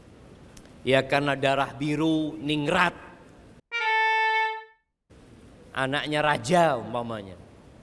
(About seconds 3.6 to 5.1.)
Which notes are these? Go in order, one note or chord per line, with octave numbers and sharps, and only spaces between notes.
A#4
A4